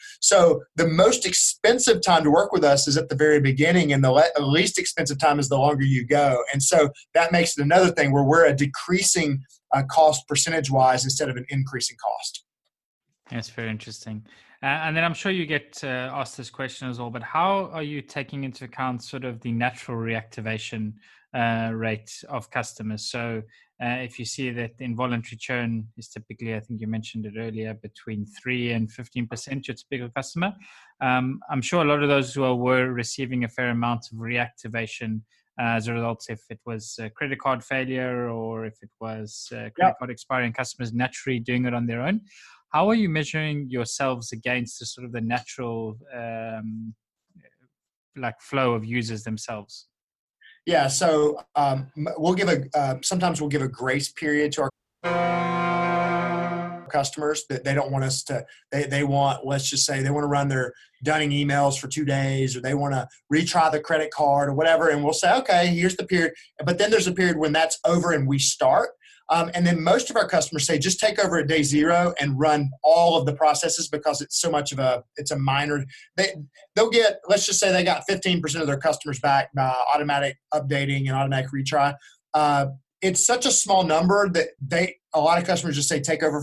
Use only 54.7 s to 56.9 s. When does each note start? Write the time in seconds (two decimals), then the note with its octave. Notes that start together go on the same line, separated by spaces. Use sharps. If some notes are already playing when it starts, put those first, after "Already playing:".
55.04 B2 F3